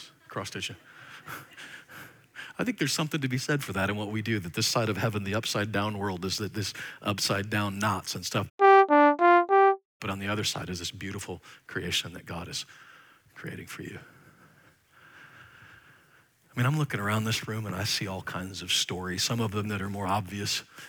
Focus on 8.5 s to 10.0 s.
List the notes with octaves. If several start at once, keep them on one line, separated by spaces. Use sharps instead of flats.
G4
D4
F4
G4